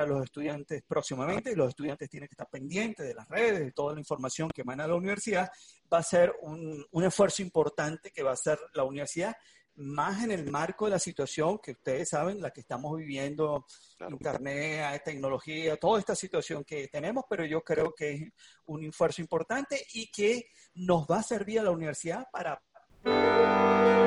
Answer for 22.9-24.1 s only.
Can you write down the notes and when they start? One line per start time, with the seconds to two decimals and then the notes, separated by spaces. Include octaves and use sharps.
23.05 G2 E3 G3 B3 A4
23.21 A#4
23.36 A#4
23.68 A#4
23.83 A#4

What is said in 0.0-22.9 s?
a los estudiantes próximamente, y los estudiantes tienen que estar pendientes de las redes, de toda la información que emana la universidad. Va a ser un, un esfuerzo importante que va a hacer la universidad más en el marco de la situación que ustedes saben, la que estamos viviendo, internet, tecnología, toda esta situación que tenemos, pero yo creo que es un esfuerzo importante y que nos va a servir a la universidad para,